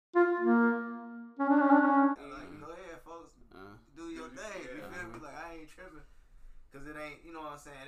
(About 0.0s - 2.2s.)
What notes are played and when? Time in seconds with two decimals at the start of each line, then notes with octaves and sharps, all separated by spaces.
0.15 F4
0.40 A#3
1.39 C#4
1.49 D4
1.60 C#4
1.71 D4
1.81 C#4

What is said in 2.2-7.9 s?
I'm like, go ahead, folks Uh, do your Do your- thing. You yeah. feel me? Like I ain't tripping. Cause it ain't, you know what I'm saying?